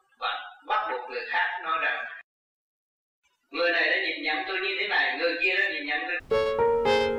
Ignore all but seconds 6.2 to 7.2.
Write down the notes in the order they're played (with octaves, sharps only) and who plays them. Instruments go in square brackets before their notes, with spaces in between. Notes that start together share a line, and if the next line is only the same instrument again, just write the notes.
[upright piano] A4 [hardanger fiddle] C#5
[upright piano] A#4
[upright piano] G#4 [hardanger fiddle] C5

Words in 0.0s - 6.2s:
Và bắt buộc người khác nói rằng, người này đã nhìn nhận tôi như thế này, người kia đã nhìn nhận tôi